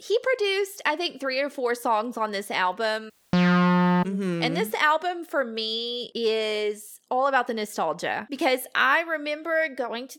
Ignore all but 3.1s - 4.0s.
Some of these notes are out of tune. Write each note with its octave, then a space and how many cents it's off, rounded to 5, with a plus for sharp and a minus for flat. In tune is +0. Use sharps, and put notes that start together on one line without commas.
F3 +40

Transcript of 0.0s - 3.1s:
He produced, I think, three or four songs on this album.